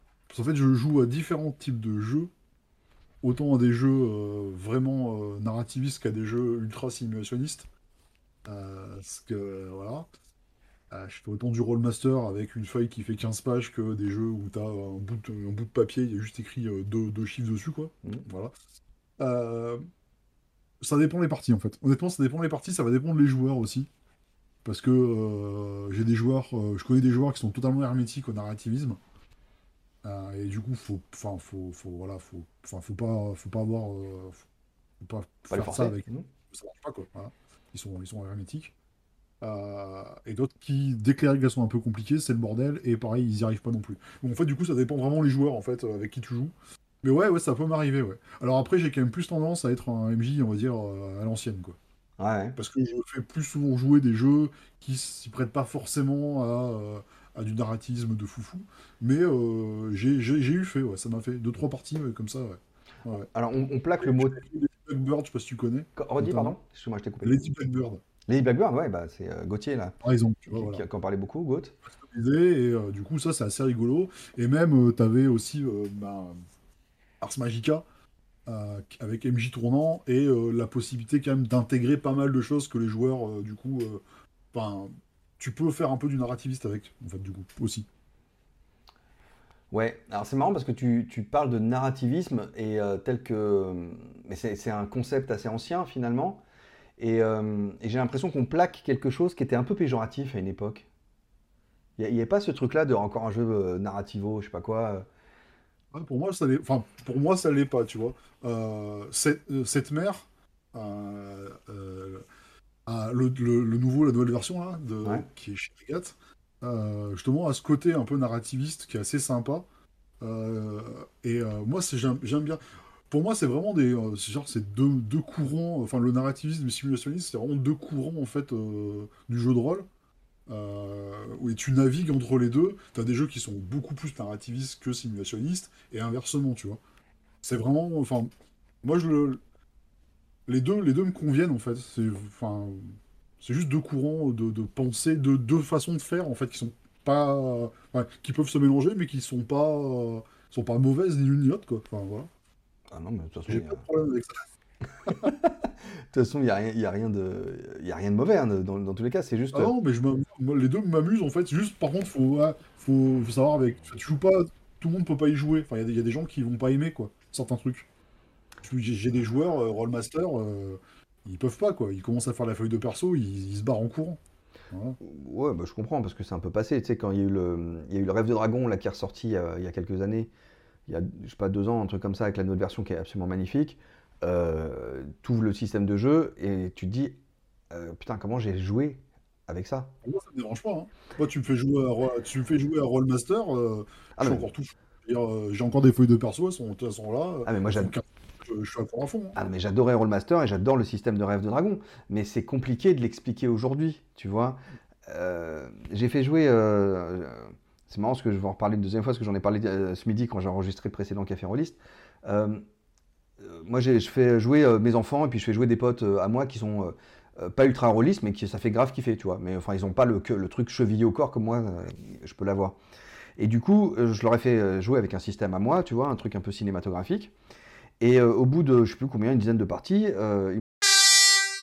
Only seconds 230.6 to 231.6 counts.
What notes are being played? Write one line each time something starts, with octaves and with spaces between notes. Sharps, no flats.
G4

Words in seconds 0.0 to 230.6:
qu'en fait, je joue à différents types de jeux, autant à des jeux euh, vraiment euh, narrativistes qu'à des jeux ultra simulationnistes. Euh, parce que voilà, je fais autant du rollmaster avec une feuille qui fait 15 pages que des jeux où tu as un bout de, un bout de papier, il y a juste écrit deux, deux chiffres dessus, quoi. Mhm. Voilà. Ça dépend des parties en fait. Honnêtement, ça dépend des parties, ça va dépendre des joueurs aussi. Parce que j'ai des joueurs, je connais des joueurs qui sont totalement hermétiques au narrativisme. Euh, et du coup, faut, enfin, faut, faut, voilà, faut, enfin, faut pas, faut pas avoir, euh, faut, pas, faire ça avec non ça marche pas quoi. Voilà. Ils sont, ils sont hermétiques. Euh, et d'autres qui, dès que les règles sont un peu compliquées, c'est le bordel. Et pareil, ils y arrivent pas non plus. Donc en fait, du coup, ça dépend vraiment les joueurs en fait avec qui tu joues. Mais ouais, ouais, ça peut m'arriver. Ouais. Alors après, j'ai quand même plus tendance à être un MJ, on va dire, à l'ancienne quoi. Ouais. Parce que je fais plus souvent jouer des jeux qui s'y prêtent pas forcément à, à du narratisme de foufou. Mais euh, j'ai eu fait, ouais. Ça m'a fait deux trois parties ouais, comme ça. Ouais. Ouais, ouais. Alors, on, on plaque le mot. Lady Blackbird, je sais pas si tu connais. Redis, pardon Excuse-moi, je t'ai coupé. Lady Blackbird, Lady Blackbird, ouais, bah, c'est euh, Gauthier, là, par exemple. Tu qui, vois, voilà. qui- qui en parlait beaucoup, Gaut. customisé, et euh, du coup ça c'est assez rigolo et même t'avais aussi ben, Ars Magica euh, avec MJ tournant et euh, la possibilité quand même d'intégrer pas mal de choses que les joueurs euh, du coup tu peux faire un peu du narrativiste avec en fait du coup aussi Ouais, alors c'est marrant parce que tu, tu parles de narrativisme et euh, tel que. Mais c'est un concept assez ancien finalement. Et, euh, et j'ai l'impression qu'on plaque quelque chose qui était un peu péjoratif à une époque. Il n'y avait pas ce truc-là de encore un jeu euh, narrativo, je sais pas quoi. Ouais, pour moi ça l'est enfin pour moi ça l'est pas tu vois cette, cette mère a le, le- le nouveau la nouvelle version là de, Ouais. qui est chez Agathe euh, justement à ce côté un peu narrativiste qui est assez sympa Euh, et euh, moi j'aime bien pour moi, c'est vraiment des, euh, c'est genre c'est deux, deux courants. Enfin, le narrativisme et le simulationnisme, c'est vraiment deux courants en fait du jeu de rôle. Où tu navigues entre les deux. T'as des jeux qui sont beaucoup plus narrativistes que simulationnistes et inversement, tu vois. C'est vraiment, enfin, moi je le, les deux, les deux me conviennent en fait. C'est, enfin, c'est juste deux courants de, de pensée, de deux façons de faire en fait qui sont pas, ouais, qui peuvent se mélanger, mais qui sont pas, euh, sont pas mauvaises ni l'une ni l'autre quoi. Enfin voilà. Ah non, mais de toute façon, J'ai pas de problème avec ça. de toute façon, il n'y a, rien- y a, rien de- y a rien de mauvais hein, dans, dans tous les cas. C'est juste. Ah non, mais je les deux m'amusent en fait. Juste, par contre, faut, ouais, faut, faut savoir avec. Tu joues pas, tout le monde peut pas y jouer. Enfin, il y a des- il y, a des gens qui vont pas aimer quoi, certains trucs. J'ai des joueurs euh, Rollmaster, euh, ils peuvent pas quoi. Ils commencent à faire la feuille de perso, ils, ils se barrent en courant. Voilà. Ouais, bah, je comprends parce que c'est un peu passé. Tu sais, quand il y a eu le, il y a eu le Rêve de Dragon là, qui est ressorti euh, il y a quelques années, il y a, je sais pas, deux ans, un truc comme ça, avec la nouvelle version qui est absolument magnifique. Euh, tu ouvres le système de jeu et tu te dis, euh, putain, comment j'ai joué avec ça? Moi, ça me dérange pas. hein. Moi, tu me fais jouer à, Ro- tu me fais jouer à Rollmaster, Ah, je suis mais, encore tout. J'ai encore des feuilles de perso, elles sont, elles sont là. ah, mais moi, elles font j'ad- 15 je, je suis fond à fond. hein. ah, mais j'adorais Rollmaster et j'adore le système de Rêve de Dragon. Mais c'est compliqué de l'expliquer aujourd'hui, tu vois. Euh, j'ai fait jouer. euh, c'est marrant parce que je vais en reparler une deuxième fois parce que j'en ai parlé euh, ce midi quand j'ai enregistré le précédent Café Rolliste. Moi, je fais jouer mes enfants et puis je fais jouer des potes à moi qui sont pas ultra rôlistes, mais qui ça fait grave kiffer, tu vois. Mais enfin, ils ont pas le, truc chevillé au corps comme moi, je peux l'avoir. Et du coup, je leur ai fait jouer avec un système à moi, tu vois, un truc un peu cinématographique. Et euh, au bout de, je sais plus combien, une dizaine de parties, euh, ils